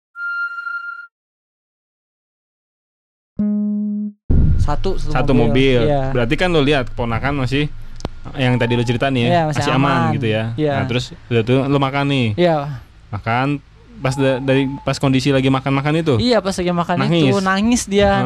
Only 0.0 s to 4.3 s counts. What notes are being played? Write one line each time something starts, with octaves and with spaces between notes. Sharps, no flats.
F6
G#3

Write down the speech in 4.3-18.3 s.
Satu, satu mobil. Iya. Berarti kan lo lihat ponakan masih yang tadi lo cerita nih ya, Iya, masih aman. aman. gitu ya. Iya. Nah, terus udah tuh lo makan nih. Iya. Makan pas da- dari pas kondisi lagi makan-makan itu. Iya pas lagi makan Nangis. itu nangis dia, Ah.